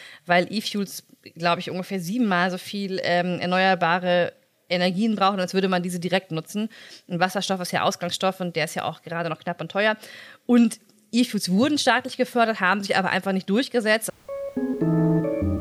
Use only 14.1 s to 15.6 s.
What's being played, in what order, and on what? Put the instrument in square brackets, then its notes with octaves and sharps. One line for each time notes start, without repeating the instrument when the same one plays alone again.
[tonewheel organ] C#5
B3 C4 G#4
E3 D#4 E4 A4
C#5 D5
F2 G3 D4 D#4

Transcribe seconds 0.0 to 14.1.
weil E-Fuels, glaube ich, ungefähr siebenmal so viel ähm, erneuerbare Energien brauchen, als würde man diese direkt nutzen. Und Wasserstoff ist ja Ausgangsstoff und der ist ja auch gerade noch knapp und teuer. Und E-Fuels wurden staatlich gefördert, haben sich aber einfach nicht durchgesetzt.